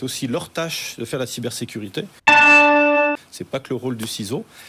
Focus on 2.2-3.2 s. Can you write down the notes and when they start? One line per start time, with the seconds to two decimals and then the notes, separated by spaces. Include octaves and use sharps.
2.28 D4 A5